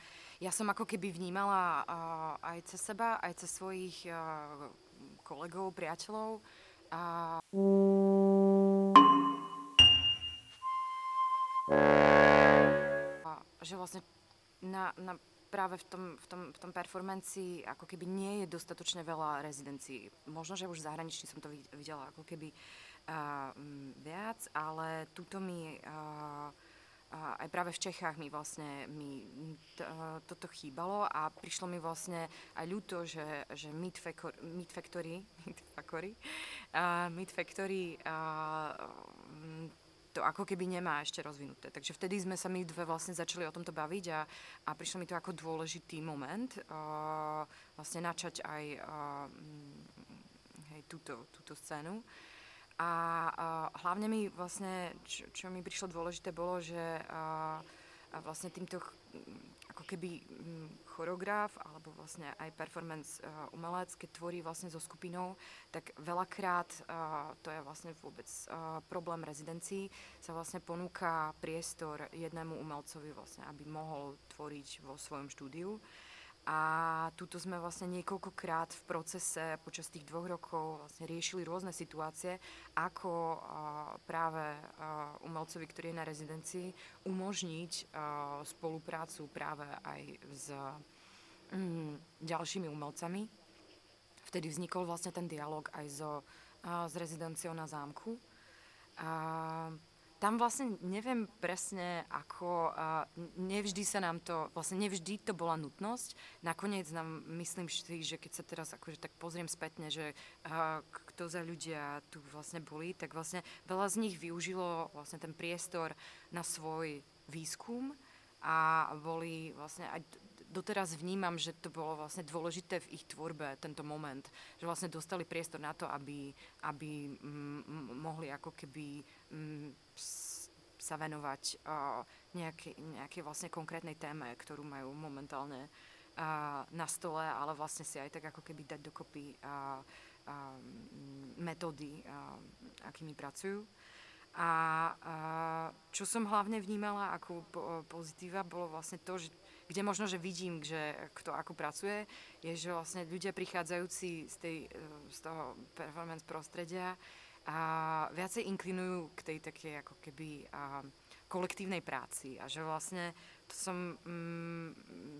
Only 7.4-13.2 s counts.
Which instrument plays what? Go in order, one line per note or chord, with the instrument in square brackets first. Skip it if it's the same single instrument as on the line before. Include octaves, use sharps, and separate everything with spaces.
[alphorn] G3
[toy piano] C6
[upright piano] F7
[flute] C6
[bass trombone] D2 [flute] C#5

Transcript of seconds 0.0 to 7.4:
ja som ako keby vnímala a, aj cez seba, aj cez svojich a, kolegov, priateľov, a,